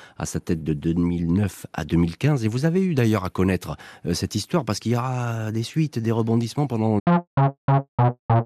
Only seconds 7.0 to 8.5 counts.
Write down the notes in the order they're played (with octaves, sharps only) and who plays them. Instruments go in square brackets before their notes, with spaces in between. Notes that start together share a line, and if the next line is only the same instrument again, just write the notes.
[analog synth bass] F3
C#3
C#3
B2
A#2